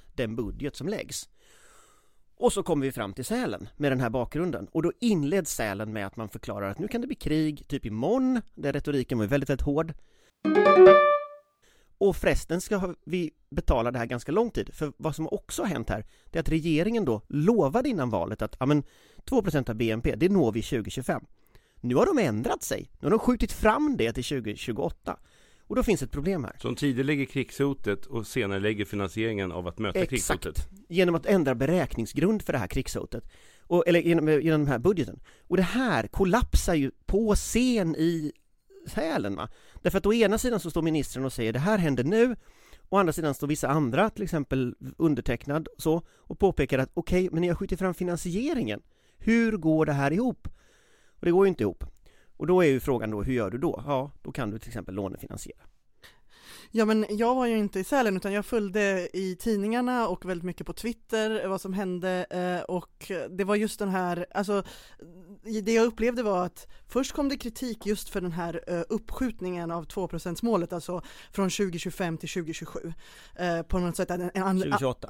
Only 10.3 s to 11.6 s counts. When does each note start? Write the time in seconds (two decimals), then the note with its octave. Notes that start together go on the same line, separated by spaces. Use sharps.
10.45 D#4
10.55 G#4
10.65 D5
10.76 F#4
10.86 D5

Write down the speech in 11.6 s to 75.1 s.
Och förresten ska vi betala det här ganska lång tid, för vad som också har hänt här, det är att regeringen då lovade innan valet att, ja men 2% av BNP, det når vi 2025. Nu har de ändrat sig, nu har de skjutit fram det till 2028. Och då finns ett problem här. Som tidigare krigshotet och senare lägger finansieringen av att möta Exakt. krigshotet. Genom att ändra beräkningsgrund för det här krigshotet. Och, eller genom, genom den här budgeten. Och det här kollapsar ju på scen i Sälen va. Därför att å ena sidan så står ministern och säger det här händer nu Å andra sidan står vissa andra, till exempel undertecknad så, och påpekar att okej, okay, men ni har skjutit fram finansieringen. Hur går det här ihop? Och det går ju inte ihop. Och då är ju frågan då, hur gör du då? Ja, då kan du till exempel lånefinansiera. Ja men jag var ju inte i Sälen utan jag följde i tidningarna och väldigt mycket på Twitter vad som hände eh, och det var just den här, alltså det jag upplevde var att först kom det kritik just för den här eh, uppskjutningen av 2%-målet, alltså från 2025 till 2027. Eh, på något sätt en, en 2028.